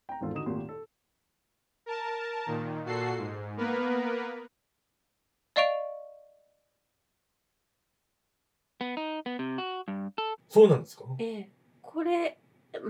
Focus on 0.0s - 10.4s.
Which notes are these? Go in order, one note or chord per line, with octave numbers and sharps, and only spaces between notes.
G5 A#5
G#1 E2 G#2 F4 A4
D3 D#4 F#4 D#6 E7
G#1 A#2 A3 G4 C6
A4
A#4 A5
A#2 D#3
A#2 F#4 A4 C7
G#2
A#3 B3 A#4 B4
D5 D#5 F5 C#6 D7 F7
B3
D#4
B3
C3
F#4
G2
A4